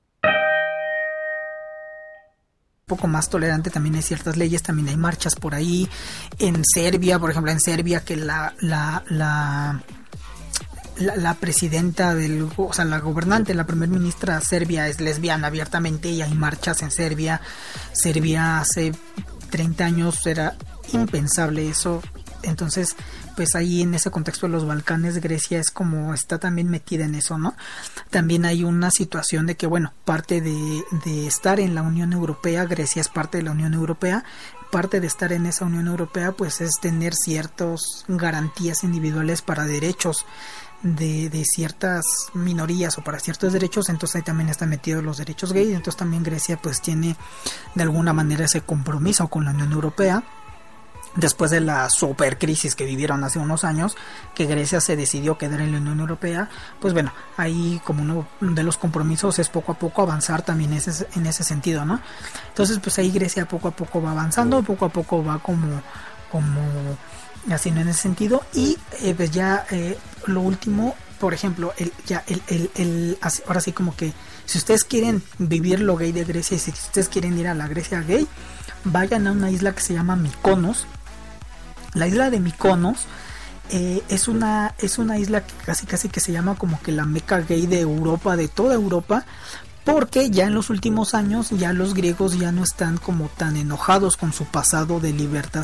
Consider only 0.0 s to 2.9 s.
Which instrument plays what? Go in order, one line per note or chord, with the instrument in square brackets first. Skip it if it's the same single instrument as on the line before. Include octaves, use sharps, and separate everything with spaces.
[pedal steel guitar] D#5 G5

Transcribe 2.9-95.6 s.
poco más tolerante también hay ciertas leyes también hay marchas por ahí en Serbia por ejemplo en Serbia que la la, la la, presidenta del, o sea, la gobernante, la primer ministra serbia es lesbiana abiertamente y hay marchas en Serbia. Serbia hace 30 años era impensable eso. Entonces, pues ahí en ese contexto de los Balcanes, Grecia es como está también metida en eso, ¿no? También hay una situación de que, bueno, parte de, de estar en la Unión Europea, Grecia es parte de la Unión Europea, parte de estar en esa Unión Europea, pues es tener ciertas garantías individuales para derechos de, ciertas minorías o para ciertos derechos, entonces ahí también están metidos los derechos gays, entonces también Grecia pues tiene de alguna manera ese compromiso con la Unión Europea después de la super crisis que vivieron hace unos años, que Grecia se decidió quedar en la Unión Europea, pues bueno, ahí como uno de los compromisos es poco a poco avanzar también ese, en ese sentido, ¿no? Entonces pues ahí Grecia poco a poco va avanzando, poco a poco va como, como haciendo en ese sentido. Y eh, pues ya eh, lo último por ejemplo el, ya el, el, ahora sí como que si ustedes quieren vivir lo gay de Grecia y si ustedes quieren ir a la Grecia gay vayan a una isla que se llama Mykonos. La isla de Mykonos eh, es una es una isla que casi casi que se llama como que la meca gay de Europa de toda Europa porque ya en los últimos años ya los griegos ya no están como tan enojados con su pasado de libertad